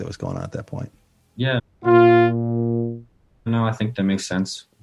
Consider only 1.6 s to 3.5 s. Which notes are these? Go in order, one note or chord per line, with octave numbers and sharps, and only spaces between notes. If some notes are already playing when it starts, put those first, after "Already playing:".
A#2 F4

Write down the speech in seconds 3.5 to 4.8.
no, I think that makes sense.